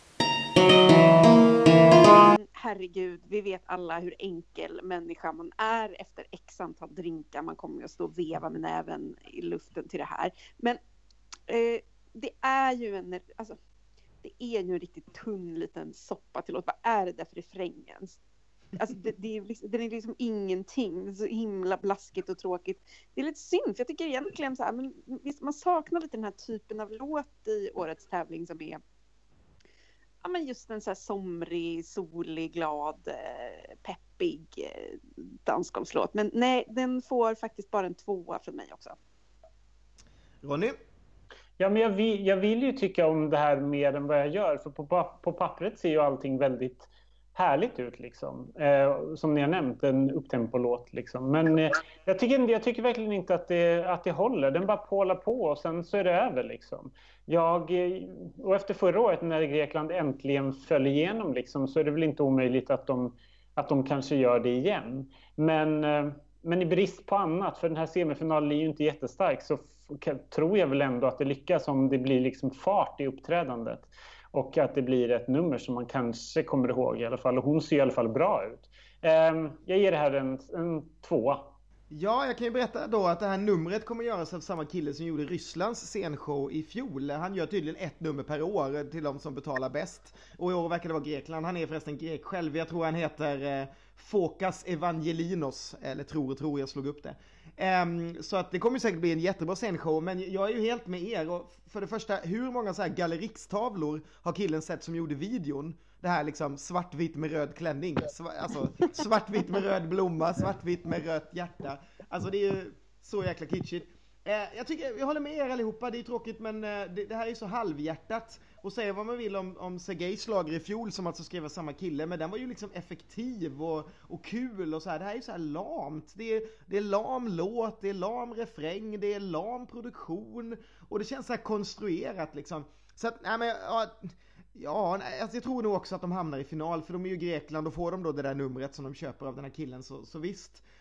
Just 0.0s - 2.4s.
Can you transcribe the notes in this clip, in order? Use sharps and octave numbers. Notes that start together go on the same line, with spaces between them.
A#5
F#3
D#5
E3
A#3
E3
F4
G#3